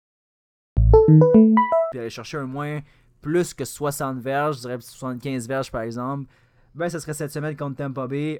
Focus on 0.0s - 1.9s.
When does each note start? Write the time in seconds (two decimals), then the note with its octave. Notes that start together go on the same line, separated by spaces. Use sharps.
0.77 A1
0.94 A4
1.08 D#3
1.21 B4
1.34 A3
1.57 B5
1.72 E5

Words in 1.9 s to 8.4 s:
et aller chercher un moins plus que 60 verges, je dirais 75 verges par exemple, ben ce serait cette semaine contre Tampa Bay.